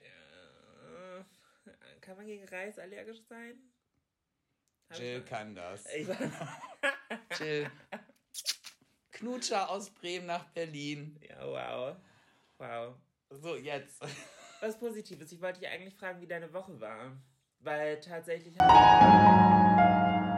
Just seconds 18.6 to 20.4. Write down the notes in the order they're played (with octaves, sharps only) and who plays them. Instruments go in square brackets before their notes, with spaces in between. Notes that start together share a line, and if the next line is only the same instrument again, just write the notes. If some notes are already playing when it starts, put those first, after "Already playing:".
Already playing: [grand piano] F2 D#3 F#5
A#5
G#5
G#2 F#3 G#5
A#5
G#5
F5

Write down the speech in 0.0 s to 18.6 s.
Äh, kann man gegen Reis allergisch sein? Hab Jill kann das. Jill. Knutscher aus Bremen nach Berlin. Ja, wow. Wow. So, jetzt. Was Positives. Ich wollte dich eigentlich fragen, wie deine Woche war. Weil tatsächlich